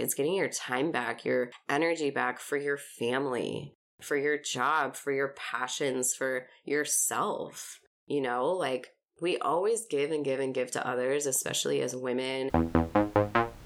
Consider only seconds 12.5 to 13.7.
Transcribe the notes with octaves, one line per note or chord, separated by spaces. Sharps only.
E2
E2
G#2
G#2
A#2